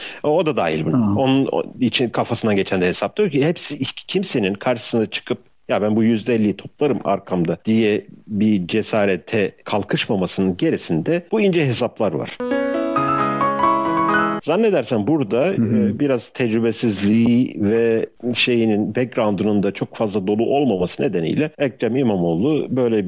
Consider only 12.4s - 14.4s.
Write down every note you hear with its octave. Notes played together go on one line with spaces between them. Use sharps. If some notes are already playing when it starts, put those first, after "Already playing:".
Already playing: B3
C#4
E4
C#3 D#6
E6
G#3 D#6
C#4 C#6
B5
E4 C#6
E3 B5
C#6
G#3 D#6
F#6
E6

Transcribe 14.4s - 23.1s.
Zannedersem burada hı hı. E, biraz tecrübesizliği ve şeyinin background'unun da çok fazla dolu olmaması nedeniyle Ekrem İmamoğlu böyle